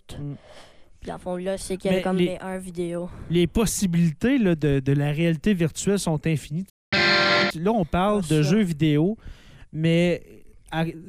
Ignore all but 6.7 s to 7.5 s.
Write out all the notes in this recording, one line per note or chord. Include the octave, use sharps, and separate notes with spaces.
G3 F4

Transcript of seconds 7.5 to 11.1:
Là, on parle Ah, de jeux vidéo, mais à-